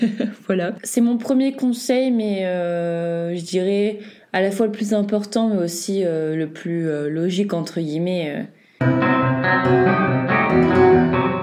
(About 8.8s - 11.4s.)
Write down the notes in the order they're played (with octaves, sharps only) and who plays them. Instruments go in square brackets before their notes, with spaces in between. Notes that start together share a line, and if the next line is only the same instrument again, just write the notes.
[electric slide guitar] C3 [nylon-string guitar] E4
[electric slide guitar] F#3 C4
C3
F#3 C4
[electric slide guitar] C3 [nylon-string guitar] F#4
[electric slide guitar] F#3 A3 D#4 G4
C3
F#3 A3 D#4 G4
[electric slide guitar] E2 [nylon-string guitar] F#4
[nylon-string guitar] E4
[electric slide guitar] C3 F#3 [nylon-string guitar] F#4
[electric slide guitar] E2
C3 F#3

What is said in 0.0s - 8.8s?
voilà. C'est mon premier conseil, mais euh, je dirais à la fois le plus important, mais aussi euh, le plus euh, logique, entre guillemets.